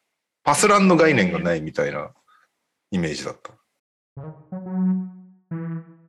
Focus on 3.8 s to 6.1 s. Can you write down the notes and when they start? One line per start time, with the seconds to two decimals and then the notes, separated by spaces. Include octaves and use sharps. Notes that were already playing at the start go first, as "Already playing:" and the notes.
4.17 C#3
4.23 D#3
4.52 F#3
4.66 F#3
5.51 E3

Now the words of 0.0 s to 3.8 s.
パスランの概念がないみたいなイメージだった。